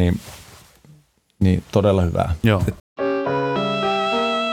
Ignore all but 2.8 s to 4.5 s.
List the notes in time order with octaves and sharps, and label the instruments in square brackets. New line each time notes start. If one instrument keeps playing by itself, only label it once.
[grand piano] C#4 [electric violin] G4
[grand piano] C#3 [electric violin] B4
[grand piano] G3 [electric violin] E5
[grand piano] G4
A#3